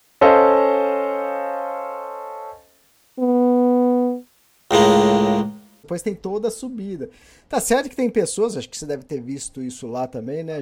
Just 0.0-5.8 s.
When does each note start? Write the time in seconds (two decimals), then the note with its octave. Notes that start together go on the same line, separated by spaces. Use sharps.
0.21 C#4 A4 C5 D#5 F5
3.19 B3
4.71 C#2 A2 G#3 A#3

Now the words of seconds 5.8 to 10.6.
depois tem toda a subida. Tá certo que tem pessoas, acho que você deve ter visto isso lá também, né,